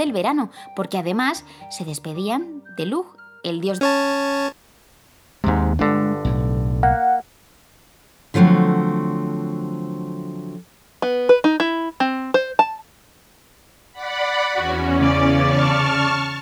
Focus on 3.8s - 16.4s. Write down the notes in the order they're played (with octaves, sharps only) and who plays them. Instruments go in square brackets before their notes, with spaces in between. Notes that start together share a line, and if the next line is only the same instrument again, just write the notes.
[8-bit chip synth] C#4 C#5 A5
[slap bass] D#2 G#3 [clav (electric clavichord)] G#2 C3
[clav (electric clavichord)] G1 D3 [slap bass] G#3 B3 D4
[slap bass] B1 A2
[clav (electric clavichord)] A#3 [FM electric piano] F#5
[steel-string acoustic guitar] D3 F3 F#3 A3 C4
[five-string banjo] B3
B4
D#4
E4
C4
C5
A5
[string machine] D5 F#5 B5
[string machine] E2 C#4 [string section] F#4
[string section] C#3 D5
[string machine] A5 C#6 F6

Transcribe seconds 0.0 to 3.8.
del verano, porque además se despedían de Lug, el dios